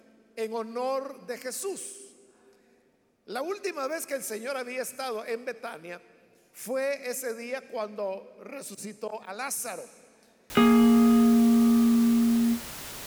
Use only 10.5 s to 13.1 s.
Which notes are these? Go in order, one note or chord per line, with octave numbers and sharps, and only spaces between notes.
A#3 G#4